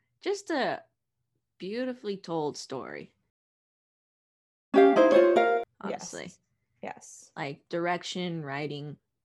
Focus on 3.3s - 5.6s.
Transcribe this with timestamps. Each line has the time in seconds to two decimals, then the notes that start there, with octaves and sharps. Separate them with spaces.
4.74 C#4 G4 F5
4.96 D#4 E4 C5
5.12 F4 C5 C#5
5.36 A#4 F5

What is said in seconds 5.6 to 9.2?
honestly. Yes. Yes. Like direction, writing,